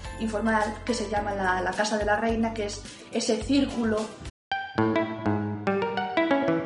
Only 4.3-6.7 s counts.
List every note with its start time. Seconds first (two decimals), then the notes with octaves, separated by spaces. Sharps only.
4.52 G5
4.78 A2
4.96 E4
5.26 G#2
5.67 G3
5.82 A#4
5.97 F#5
6.17 E4
6.31 C#4
6.48 E3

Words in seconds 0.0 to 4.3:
informal que se llama la, la Casa de la Reina, que es ese círculo